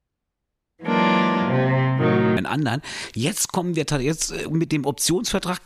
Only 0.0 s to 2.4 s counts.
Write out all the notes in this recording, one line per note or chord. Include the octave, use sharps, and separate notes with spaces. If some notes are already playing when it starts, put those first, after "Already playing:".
E3 F#3 G#3 A#3 D4 F4
C3
A2 D#3 F#3